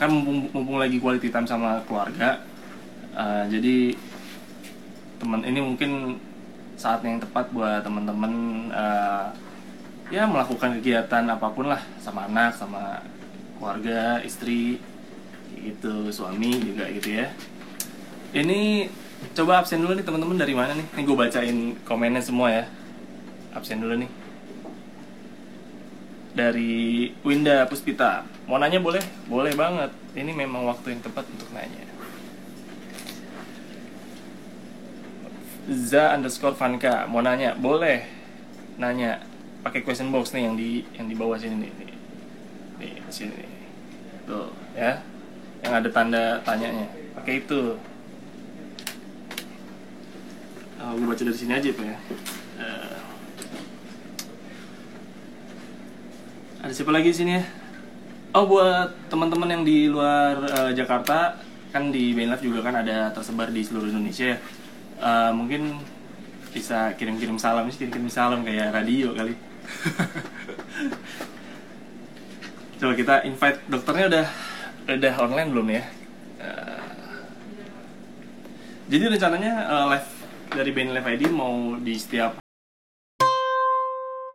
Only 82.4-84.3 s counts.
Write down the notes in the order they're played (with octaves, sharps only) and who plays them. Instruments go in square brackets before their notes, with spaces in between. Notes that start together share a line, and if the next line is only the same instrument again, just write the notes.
[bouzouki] C5